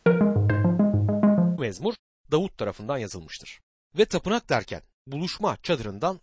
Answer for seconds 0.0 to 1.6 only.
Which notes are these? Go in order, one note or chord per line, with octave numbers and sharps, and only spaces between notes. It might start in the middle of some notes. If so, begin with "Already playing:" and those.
F3 A#4
G#3
G#2
G#2 C5
F3
G#3
G#2
G#3
G#3
F3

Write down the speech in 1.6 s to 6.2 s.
mezmur Davut tarafından yazılmıştır. Ve tapınak derken buluşma çadırından